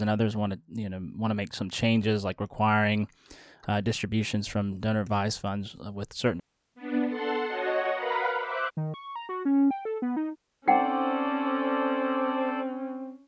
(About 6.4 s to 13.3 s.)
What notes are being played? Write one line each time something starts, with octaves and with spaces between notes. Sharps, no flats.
B3 D4
A4 F#5 A5 C6
F#4 C#5 D#5 F#5
A#4 B4 F5 F#5 A#5 B5
C5 E5 D6 F#6
D#3
C#6
A#5
F#4
C#4
G5
A4
B3
D#4
C4 C#4 D#4 A4 C5 D5 F#5 G5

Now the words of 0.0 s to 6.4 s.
and others want to, you know, want to make some changes, like requiring uh, distributions from donor advised funds uh, with certain